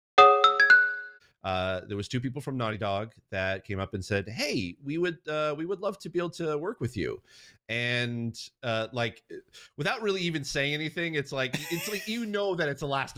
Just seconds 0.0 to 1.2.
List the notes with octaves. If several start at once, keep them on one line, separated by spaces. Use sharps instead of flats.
G#4 C#5 F#5 D#6
E6
G#6
F#6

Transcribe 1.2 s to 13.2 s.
uh, there was two people from Naughty Dog that came up and said, "Hey, we would uh, we would love to be able to work with you," and uh, like without really even saying anything, it's like it's like you know that it's The Last